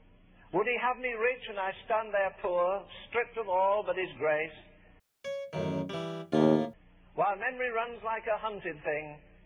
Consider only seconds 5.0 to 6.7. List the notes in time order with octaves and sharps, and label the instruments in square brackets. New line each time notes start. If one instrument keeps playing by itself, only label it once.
[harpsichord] C#5
A1 F#2 D#3
E3 G3
[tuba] D#2 [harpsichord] A2 A#3 F4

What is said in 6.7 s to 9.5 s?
while memory runs like a hunted thing